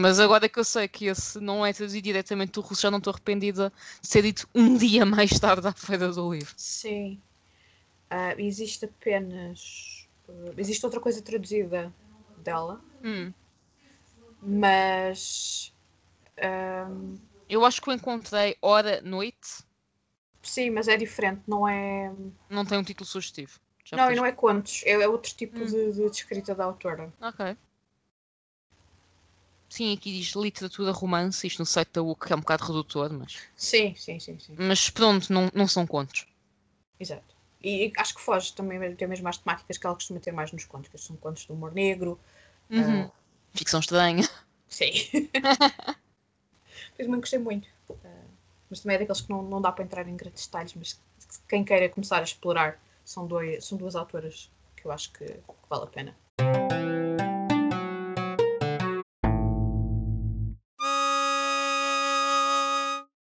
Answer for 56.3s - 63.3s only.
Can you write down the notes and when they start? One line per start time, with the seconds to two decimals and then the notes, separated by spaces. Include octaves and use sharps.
56.39 C3
56.54 G3
56.70 E3
57.19 G3
57.50 D4
57.71 F#3
58.17 F#3
58.39 A#4
58.61 D3
58.80 F#3
59.24 G#1 A2
60.81 C#4 D#6